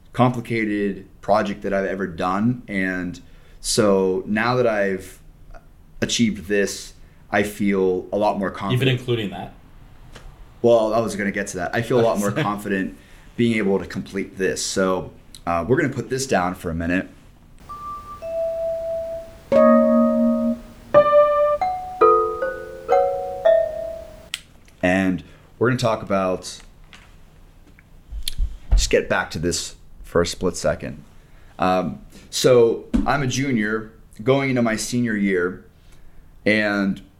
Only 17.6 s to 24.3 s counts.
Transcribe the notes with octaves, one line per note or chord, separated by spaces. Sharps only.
D6
E5
A#3 C#5 D#5
D5
F#5
F4 A4 B4
C5
A#4 B4 C#5 F#5
D#5 E5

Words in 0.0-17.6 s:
complicated project that I've ever done, and so now that I've achieved this, I feel a lot more confident. Even including that. Well, I was going to get to that. I feel a lot more confident being able to complete this. So uh, we're going to put this down for a minute,